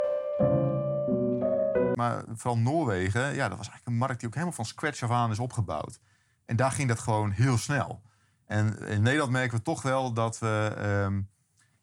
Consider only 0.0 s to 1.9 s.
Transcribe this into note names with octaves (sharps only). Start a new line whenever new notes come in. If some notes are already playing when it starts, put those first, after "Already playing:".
Already playing: C5 D5
C#3 E3 G3 C5 D5
B2 G3
C#5 D#5
B2 F#3 B4